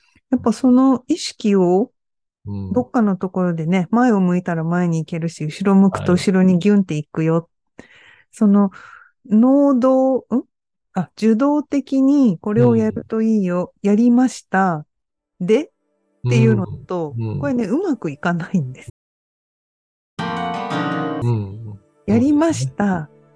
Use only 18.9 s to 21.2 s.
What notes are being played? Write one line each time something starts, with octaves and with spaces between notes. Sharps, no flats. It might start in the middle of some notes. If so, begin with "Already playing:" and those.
F2 A3 A#3 G5 B5 C6
F#5
G3 B3
B2 D3 F3 G#3 C#4 D#4
D#3